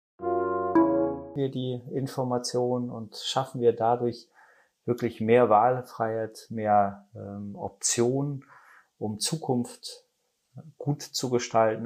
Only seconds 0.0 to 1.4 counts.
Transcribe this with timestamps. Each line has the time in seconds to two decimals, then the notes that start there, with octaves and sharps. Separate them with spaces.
0.22 F#2 F4
0.75 E2 C#3 C#4 E4